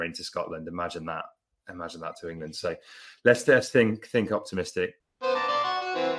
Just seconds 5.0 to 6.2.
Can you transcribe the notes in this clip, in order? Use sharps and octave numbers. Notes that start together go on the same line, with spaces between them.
B3 C5
A5 A#5 D6
D5 C6
F#5 C#6
F#4
E3 C4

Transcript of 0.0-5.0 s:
into Scotland, imagine that imagine that to England. So let's just think think optimistic.